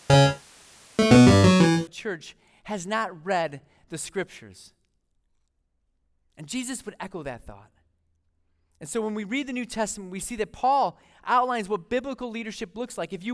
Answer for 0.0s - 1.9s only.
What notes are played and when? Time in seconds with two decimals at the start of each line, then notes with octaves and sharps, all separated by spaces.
0.10 C#3 C#4
0.99 A3
1.11 B2 B3
1.27 G2 G3
1.44 F#3
1.60 E3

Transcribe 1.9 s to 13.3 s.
church has not read the scriptures. And Jesus would echo that thought. And so when we read the New Testament, we see that Paul outlines what biblical leadership looks like. If you